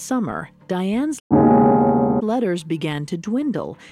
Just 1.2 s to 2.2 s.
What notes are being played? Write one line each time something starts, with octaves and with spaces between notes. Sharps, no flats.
E1 D#2 C#3 G#3 C#4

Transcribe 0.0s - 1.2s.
summer, Diane's